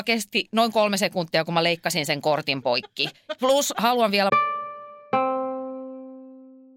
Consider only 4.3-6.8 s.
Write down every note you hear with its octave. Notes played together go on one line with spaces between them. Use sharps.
D5
C4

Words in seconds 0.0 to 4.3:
kesti noin kolme sekuntia, kun mä leikkasin sen kortin poikki. Plus haluan vielä